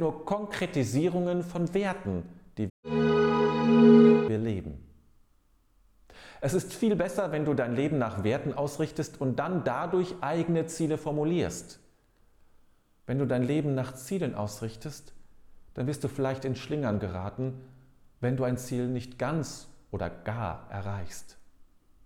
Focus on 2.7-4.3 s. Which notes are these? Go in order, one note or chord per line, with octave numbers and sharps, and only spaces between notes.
D#2 A#3 G#4 B4 D#6 F#6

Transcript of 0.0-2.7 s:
nur Konkretisierungen von Werten, die